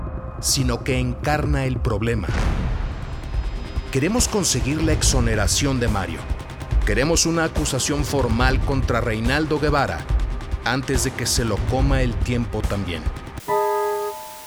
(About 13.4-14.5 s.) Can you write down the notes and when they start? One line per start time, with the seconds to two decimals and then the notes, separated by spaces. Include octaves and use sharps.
13.48 G#4 D#5 A5 B5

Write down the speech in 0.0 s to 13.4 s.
sino que encarna el problema. Queremos conseguir la exoneración de Mario. Queremos una acusación formal contra Reinaldo Guevara antes de que se lo coma el tiempo también.